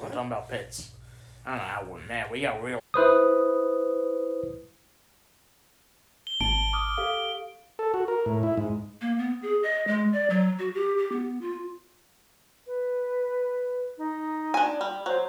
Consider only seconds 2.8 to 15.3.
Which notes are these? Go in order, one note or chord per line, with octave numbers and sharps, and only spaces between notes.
E4 B4 C5 D#6
G7
G#1 A5 D7 G7
D6 D#6 F6
G4 A4 F5
A4
F#4
A#4
A2
E4
G#2
A#3
B3
G#4
D#5
G#3
D5
F#3
F#4
G4
G4
B3
F4
B4
D#4
D4 G#5
G3
F#3 C5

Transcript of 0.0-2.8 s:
We're talking about Pitts. I don't know how we're man. We got real